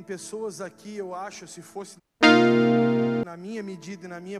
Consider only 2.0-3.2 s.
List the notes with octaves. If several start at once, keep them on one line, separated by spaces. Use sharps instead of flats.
C3 A#3 D#4 F4 F5